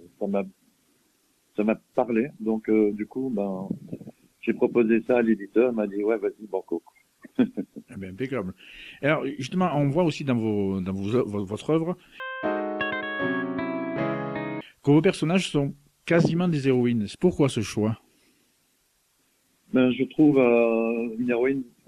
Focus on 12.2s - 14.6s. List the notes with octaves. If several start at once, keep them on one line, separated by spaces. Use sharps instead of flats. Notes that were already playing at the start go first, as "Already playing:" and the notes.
Already playing: C5
G#3 D#4 F#4 A4 D#5
C#5
C5
C#5
C3 F#3 C#4
E4
C#3 E3 G#3 C#4 G#4
D#4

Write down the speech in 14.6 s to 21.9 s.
que vos personnages sont quasiment des héroïnes. Pourquoi ce choix? Ben, je trouve euh, une héroïne